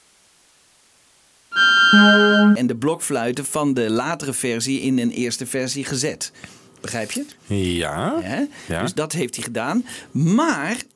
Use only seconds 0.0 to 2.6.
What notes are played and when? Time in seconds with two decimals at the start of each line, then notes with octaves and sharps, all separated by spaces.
1.54 F6 G6
1.93 G#3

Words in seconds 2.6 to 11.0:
En de blokfluiten van de latere versie in een eerste versie gezet. Begrijp je? Ja. Ja. Dus dat heeft hij gedaan. Maar